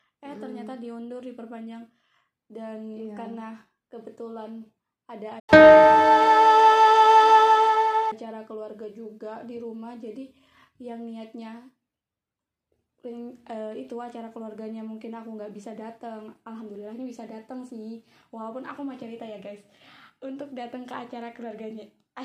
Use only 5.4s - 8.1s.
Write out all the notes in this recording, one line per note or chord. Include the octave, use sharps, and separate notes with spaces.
D#4 A4